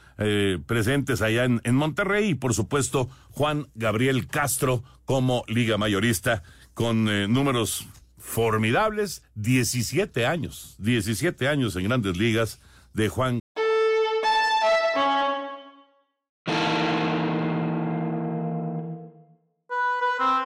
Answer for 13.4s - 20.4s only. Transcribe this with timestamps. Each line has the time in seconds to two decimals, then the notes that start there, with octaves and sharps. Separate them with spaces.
13.56 A4
14.23 A5
14.63 E5
14.95 C#4
16.47 D#3 E3 A#3 A4
19.71 B4
20.01 B4
20.19 C4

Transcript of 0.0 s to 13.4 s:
eh, presentes allá en, Monterrey y por supuesto Juan Gabriel Castro como liga mayorista con eh, números formidables, 17 años, 17 años en grandes ligas de Juan